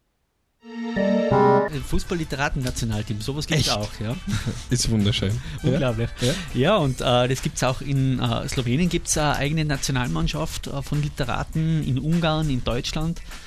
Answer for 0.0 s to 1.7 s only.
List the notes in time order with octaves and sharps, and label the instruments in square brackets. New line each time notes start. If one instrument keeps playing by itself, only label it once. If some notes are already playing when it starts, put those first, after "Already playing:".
[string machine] A#3 A4 A#5
[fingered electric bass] G3 [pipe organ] D5 D#5
[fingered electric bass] C3 [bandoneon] G3 G#3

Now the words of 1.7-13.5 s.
Äh, Fußball-Literaten-Nationalteam, sowas gibt es auch, ja. Ist wunderschön. Unglaublich. Ja, ja und äh, das gibt es auch in äh, Slowenien, gibt es eine eigene Nationalmannschaft äh, von Literaten, in Ungarn, in Deutschland.